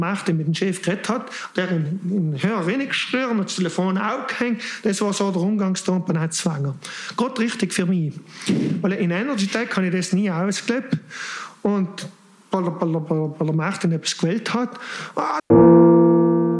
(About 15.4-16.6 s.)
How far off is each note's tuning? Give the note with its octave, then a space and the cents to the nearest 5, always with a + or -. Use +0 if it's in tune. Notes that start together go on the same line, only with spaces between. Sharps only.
E3 +45 A#3 +0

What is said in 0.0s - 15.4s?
Macht, mit dem Chef geredet hat, der in, in höher wenig geschrien, das Telefon auch gehängt, das war so der Umgangston bei Netzwanger. Gott richtig für mich. Weil in Energy Tech habe ich das nie ausgelebt. Und weil er, er Martin etwas gewählt hat, ah,